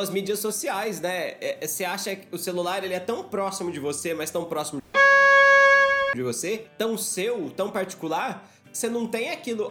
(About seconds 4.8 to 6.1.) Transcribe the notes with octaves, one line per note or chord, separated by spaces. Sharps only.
C#5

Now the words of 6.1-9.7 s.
de você, tão seu, tão particular, você não tem aquilo,